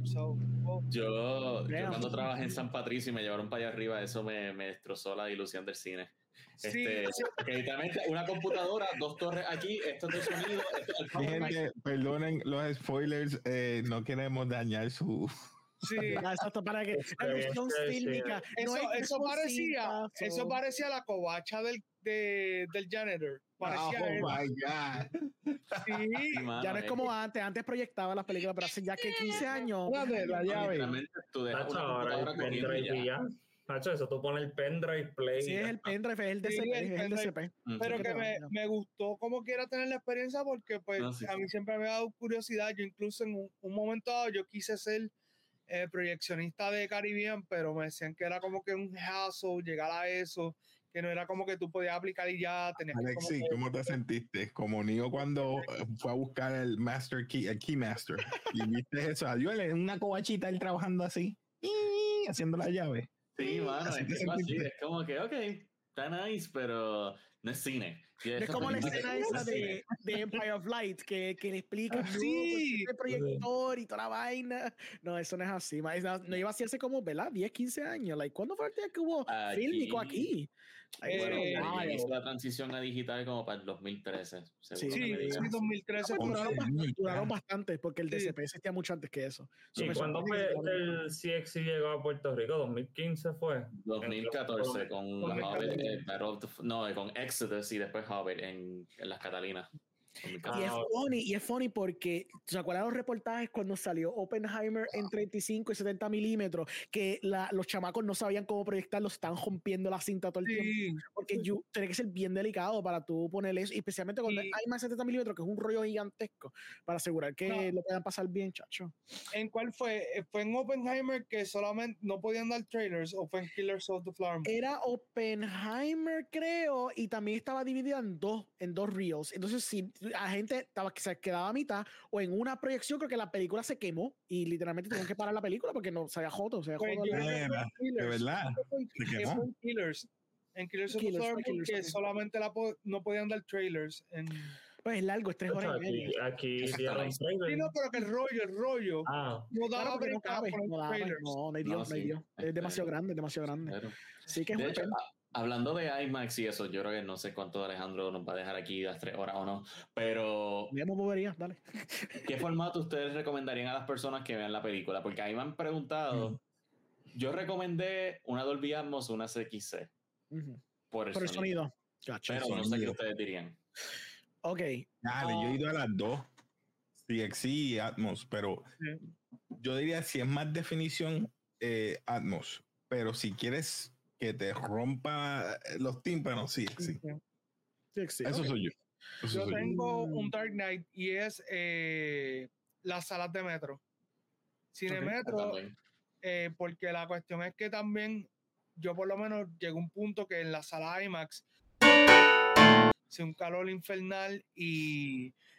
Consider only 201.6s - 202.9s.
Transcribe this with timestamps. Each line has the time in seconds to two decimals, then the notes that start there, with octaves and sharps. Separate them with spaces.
201.81 D4 B4 C#5 A#5
202.07 F#4 A4 B4 C#5 D#5 G5
202.56 A#2 D#3 A3 F4 F#5